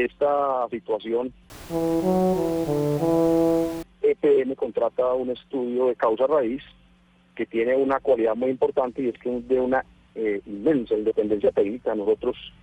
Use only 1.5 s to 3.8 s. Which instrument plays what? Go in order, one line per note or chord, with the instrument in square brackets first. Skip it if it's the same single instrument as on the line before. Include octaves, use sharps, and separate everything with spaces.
[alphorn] E3
F#3
E3
D3
E3